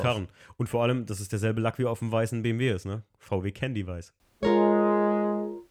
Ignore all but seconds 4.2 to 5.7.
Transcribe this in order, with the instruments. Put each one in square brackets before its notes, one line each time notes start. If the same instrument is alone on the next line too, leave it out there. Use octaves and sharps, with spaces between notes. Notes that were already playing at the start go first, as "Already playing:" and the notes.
[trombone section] G#3 [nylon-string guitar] F4 A#4 C#5